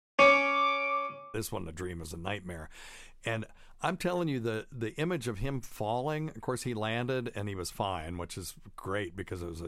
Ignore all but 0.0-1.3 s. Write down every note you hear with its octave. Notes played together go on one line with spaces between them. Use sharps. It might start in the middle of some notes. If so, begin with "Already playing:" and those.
C#4 D6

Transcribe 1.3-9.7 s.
This wasn't a dream; it was a nightmare. And I'm telling you, the the image of him falling. Of course, he landed and he was fine, which is great because it was a